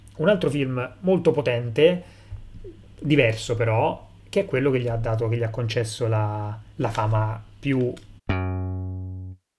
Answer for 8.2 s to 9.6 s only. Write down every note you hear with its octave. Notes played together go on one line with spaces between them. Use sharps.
F#2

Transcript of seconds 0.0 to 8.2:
un altro film molto potente diverso però che è quello che gli ha dato che gli ha concesso la, la fama più